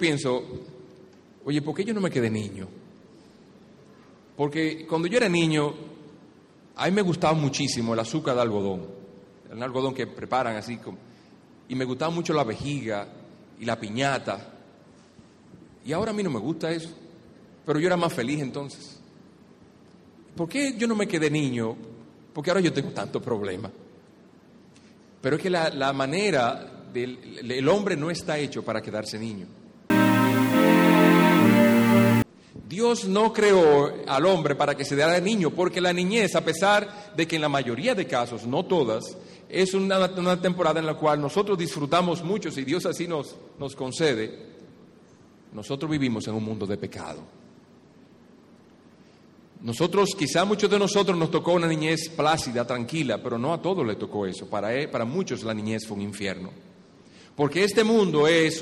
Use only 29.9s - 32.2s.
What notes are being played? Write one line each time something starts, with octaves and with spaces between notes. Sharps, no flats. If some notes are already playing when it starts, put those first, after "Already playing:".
Already playing: A#2 G3 C4 D#4
F3 A3 C4 D#4
A#2 G3 A#3 D4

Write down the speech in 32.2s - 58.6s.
Dios no creó al hombre para que se dé niño, porque la niñez, a pesar de que en la mayoría de casos, no todas, es una, temporada en la cual nosotros disfrutamos mucho, si Dios así nos, nos concede, nosotros vivimos en un mundo de pecado. Nosotros, quizá muchos de nosotros nos tocó una niñez plácida, tranquila, pero no a todos le tocó eso. Para, él, para muchos la niñez fue un infierno. Porque este mundo es